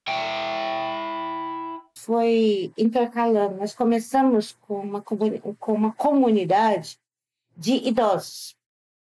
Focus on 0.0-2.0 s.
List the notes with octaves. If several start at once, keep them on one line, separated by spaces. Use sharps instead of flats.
E4 G5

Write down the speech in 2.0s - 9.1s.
foi intercalando. Nós começamos com uma, com uma comunidade de idosos.